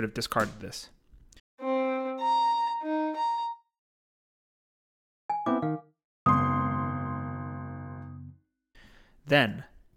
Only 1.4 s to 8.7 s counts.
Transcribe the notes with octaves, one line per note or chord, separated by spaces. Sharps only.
C4
A#5
D#4
A#5
G#5
B3 C4 E4 D6
D#3 F5
G#1 F#2 C#3 B3 C6 D#6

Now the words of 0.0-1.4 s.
have discarded this.